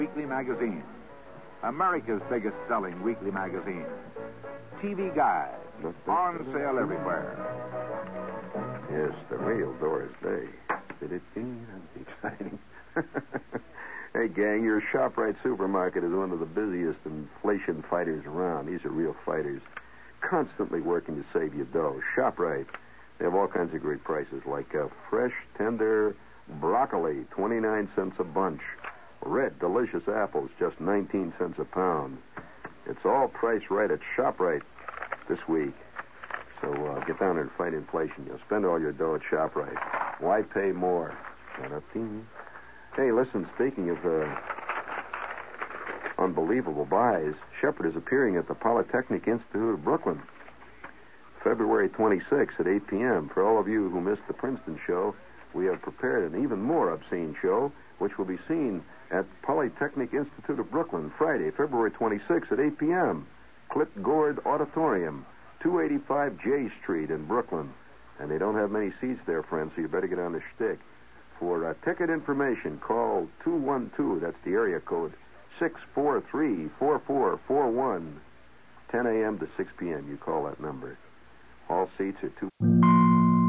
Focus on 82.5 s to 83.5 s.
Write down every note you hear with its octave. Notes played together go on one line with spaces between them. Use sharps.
A2 F3 A#3
C6